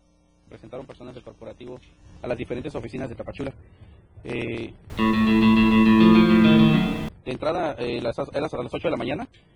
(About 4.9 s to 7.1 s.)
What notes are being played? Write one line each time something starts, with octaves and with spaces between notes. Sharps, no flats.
A2
A2
A2
A2
A2
A2
A2
F3
F3
A2
D#3
D#3
F#2